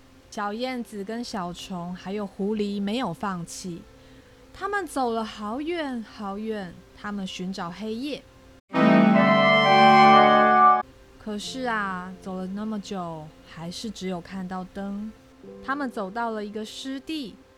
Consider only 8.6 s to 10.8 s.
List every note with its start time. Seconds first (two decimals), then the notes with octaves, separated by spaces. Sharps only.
8.74 E3 G3 A3 C4 D#4
9.16 D3 D5 E5 C6
9.65 A3 F#4 D5 G5
10.13 D#5 F#5 G#5 D6